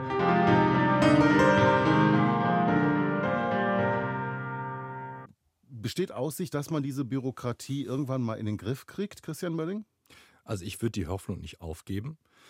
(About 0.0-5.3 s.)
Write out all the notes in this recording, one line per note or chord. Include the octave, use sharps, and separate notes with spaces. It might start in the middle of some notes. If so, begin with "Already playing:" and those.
Already playing: C3
G4
F3 G#3
F4
C3 D#4
G3 D4
D3 D#4
A#4
G3
C5
C3
D#3 G#3
A#2
F3 G#3
D3 A#4
G3
A#2 C5
G3
C3 A#4